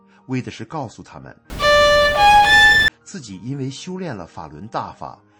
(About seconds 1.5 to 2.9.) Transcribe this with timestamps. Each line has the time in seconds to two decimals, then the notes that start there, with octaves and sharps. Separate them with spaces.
1.60 D5
2.17 G#5
2.47 A6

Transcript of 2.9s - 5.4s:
自己因为修炼了法轮大法，